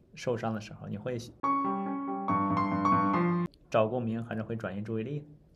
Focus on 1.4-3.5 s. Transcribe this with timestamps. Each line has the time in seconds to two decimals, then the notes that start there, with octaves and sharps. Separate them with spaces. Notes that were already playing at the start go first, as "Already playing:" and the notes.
1.43 C#4 C#6
1.64 G3
1.86 C#4
2.07 G3
2.28 G2 C#6
2.50 G2
2.57 C6
2.71 G2
2.85 C#6
2.92 G2
3.13 F3 C6